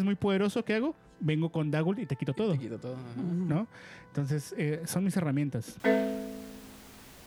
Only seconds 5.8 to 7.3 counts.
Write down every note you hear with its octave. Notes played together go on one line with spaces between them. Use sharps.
G#3 C4 A4 B4 E5